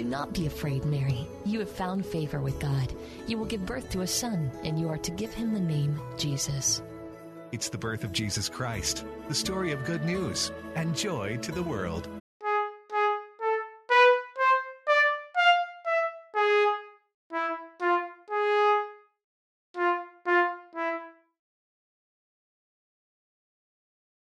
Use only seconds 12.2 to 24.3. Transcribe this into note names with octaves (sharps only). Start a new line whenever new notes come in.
G#4
G#4
A4
B4
C5
D5
F5
E5
G#4
E4
F4
G#4
F4
F4
E4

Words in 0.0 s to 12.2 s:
not be afraid, Mary. You have found favor with God. You will give birth to a son, and you are to give him the name Jesus. It's the birth of Jesus Christ, the story of good news and joy to the world.